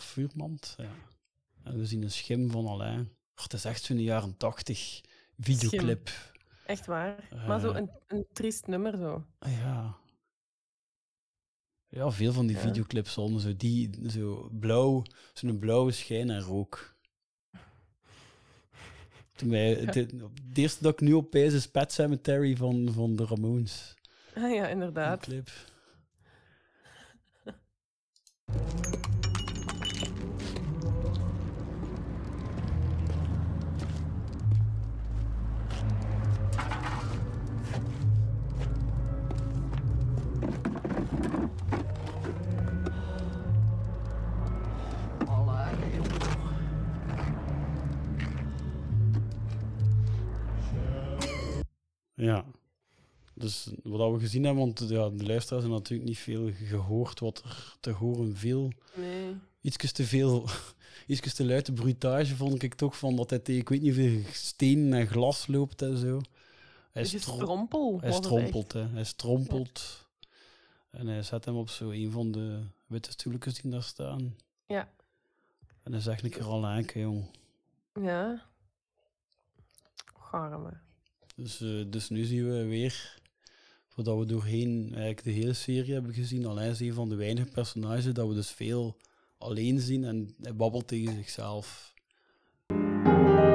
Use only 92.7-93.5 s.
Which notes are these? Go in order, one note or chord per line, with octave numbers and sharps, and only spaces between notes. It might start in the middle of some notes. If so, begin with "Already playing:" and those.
Already playing: G2 F3 G#3
F2 D#3 G3 G#4
G#4
G4
D#5